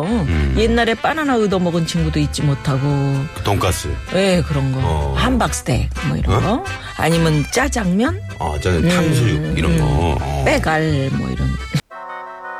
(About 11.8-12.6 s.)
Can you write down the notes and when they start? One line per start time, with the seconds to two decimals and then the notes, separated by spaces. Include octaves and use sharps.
11.90 F#3 C4 F#4 C5 E5
12.08 D#5 F#5
12.26 C5 E5
12.44 B4 D#5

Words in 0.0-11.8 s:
음. 옛날에 바나나 얻어 먹은 친구도 잊지 못하고. 그 돈가스. 왜 그런 거. 어. 함박스테이크 뭐 이런 어? 거. 아니면 짜장면? 아, 저 탕수육, 이런 거. 어. 빼갈 뭐 이런.